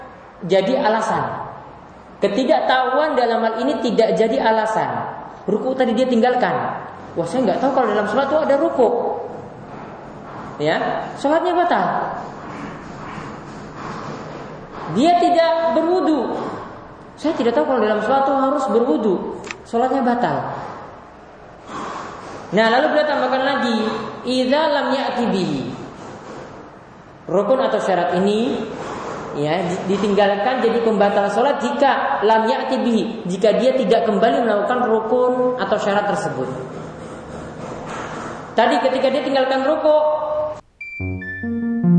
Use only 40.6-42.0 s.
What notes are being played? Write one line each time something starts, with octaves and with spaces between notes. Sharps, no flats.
D7
F#2
A6
A#3
A#3
F3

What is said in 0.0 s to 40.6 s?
jadi alasan. Ketidaktahuan dalam hal ini tidak jadi alasan. Ruku tadi dia tinggalkan. Wah saya nggak tahu kalau dalam sholat itu ada ruku. Ya, sholatnya batal. Dia tidak berwudu. Saya tidak tahu kalau dalam sholat itu harus berwudu. Sholatnya batal. Nah, lalu beliau tambahkan lagi, idza lam ya'ti bihi. Rukun atau syarat ini ya ditinggalkan jadi pembatal sholat jika lam ya'ti bihi, jika dia tidak kembali melakukan rukun atau syarat tersebut. Tadi ketika dia tinggalkan rukuk,